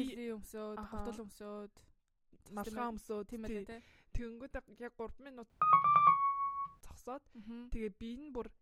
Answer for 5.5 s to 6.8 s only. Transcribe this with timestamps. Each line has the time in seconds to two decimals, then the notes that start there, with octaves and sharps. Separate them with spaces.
5.62 D#6
5.73 C#6
5.84 D6
5.96 D6
6.07 C#6